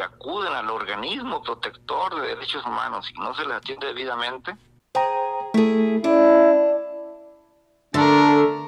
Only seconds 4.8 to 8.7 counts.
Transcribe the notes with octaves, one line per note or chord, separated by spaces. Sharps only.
G#4 C5 G5 A#5
A3 E4 G#4 A4
C#4 D4 E4
D3 A3 D4 A4 A#4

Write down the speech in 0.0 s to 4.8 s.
acuden al organismo protector de derechos humanos y no se les atiende debidamente,